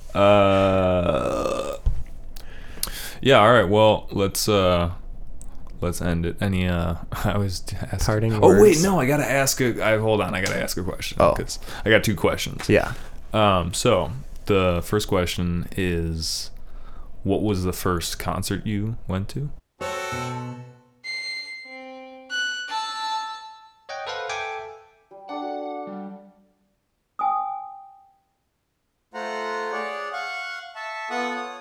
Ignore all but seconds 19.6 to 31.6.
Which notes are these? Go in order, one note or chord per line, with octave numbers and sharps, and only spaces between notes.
C4 F#4 A4 C#5
B2
C7
C4
F#6
A5 E6
C#5 D#5 F#5 G5
A4 B4 C5 F5 F#5
A4 E5 G5 G#5 D6
G3
D4 A4 F#5
F#4
G3
G5 G#5 D#6
A3 F4 C5 F#5 A#5
G#4 C#5 D5 F#5
F5 F#5 C#6
E5 A5 C#6
B3 F4 A4 F#5 C#6 D#6
C#5 D#6